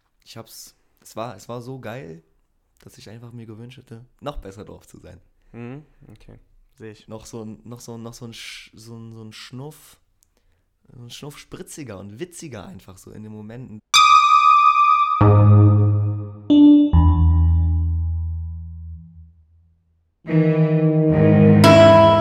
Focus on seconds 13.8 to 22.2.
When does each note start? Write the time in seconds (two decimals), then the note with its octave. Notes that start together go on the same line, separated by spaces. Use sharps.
13.94 D6 D#6
15.21 G#2
16.50 D4
16.93 E2
20.27 D#3 E3
21.11 E2 G#2
21.64 E4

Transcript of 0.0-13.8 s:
ich hab's, es war, es war so geil, dass ich einfach mir gewünscht hätte, noch besser drauf zu sein. Mhm, okay, sehe ich. Noch so ein, noch so, noch so ein, so ein, so ein Schnuff ein Schnuff spritziger und witziger einfach so in den Momenten.